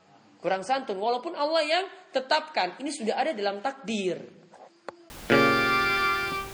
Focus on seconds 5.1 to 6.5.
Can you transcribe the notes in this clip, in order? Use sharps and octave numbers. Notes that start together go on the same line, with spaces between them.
A#2 C#3 F4 G4 D6